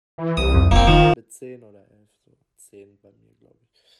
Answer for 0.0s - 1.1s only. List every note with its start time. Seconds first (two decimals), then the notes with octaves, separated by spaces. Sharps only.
0.18 E3
0.37 C2 D#6
0.55 F2
0.71 F1 A#1 A#3 C4
0.87 D#3 F3